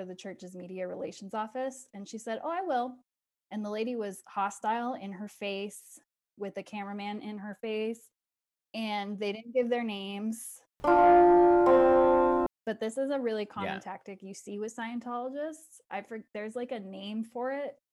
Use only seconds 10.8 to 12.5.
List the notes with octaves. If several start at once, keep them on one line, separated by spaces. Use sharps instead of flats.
D4 F4
C4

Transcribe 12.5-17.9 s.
But this is a really common Yeah. tactic you see with Scientologists. I for, there's like a name for it,